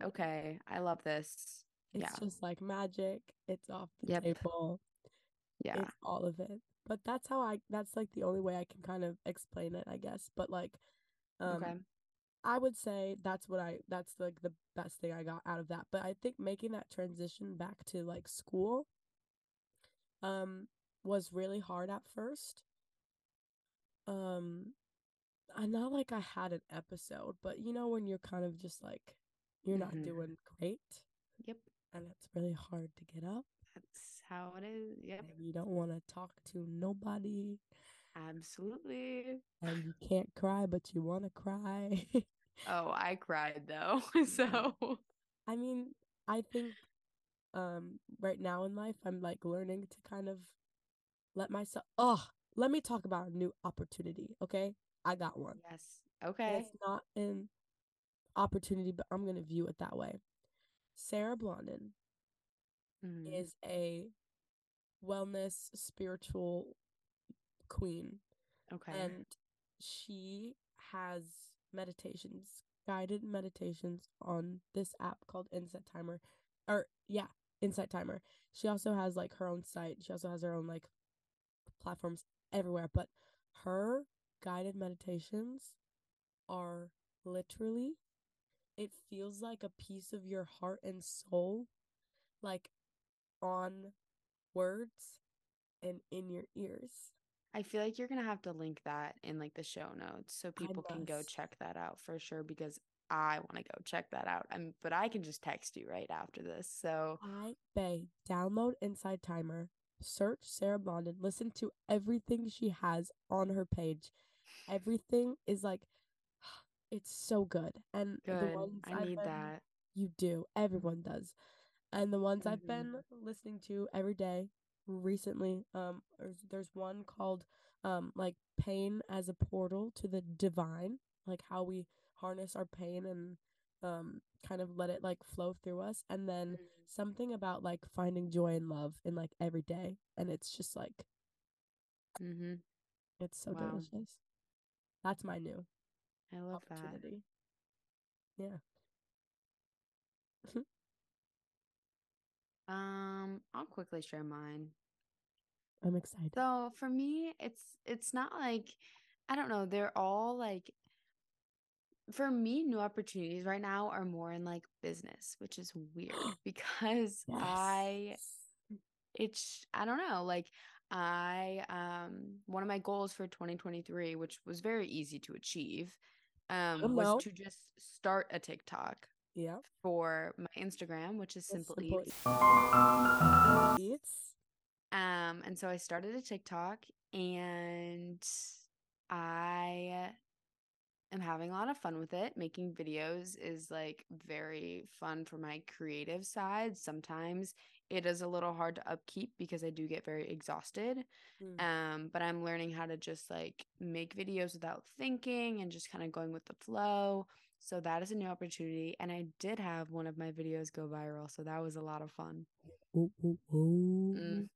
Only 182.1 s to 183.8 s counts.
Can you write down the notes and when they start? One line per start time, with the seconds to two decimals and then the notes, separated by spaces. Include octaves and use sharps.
182.26 B2 D6
182.41 C6
182.50 B3
182.57 D6
182.73 B2 E6
182.97 B3
183.05 F6
183.20 E2 E6
183.33 E6
183.45 B2 A3 F6
183.57 D6